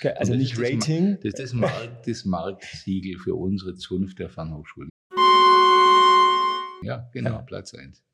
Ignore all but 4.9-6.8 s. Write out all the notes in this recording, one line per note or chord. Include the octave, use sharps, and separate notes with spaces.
F#4 C6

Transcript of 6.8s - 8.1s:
Ja, genau, ja. Platz eins.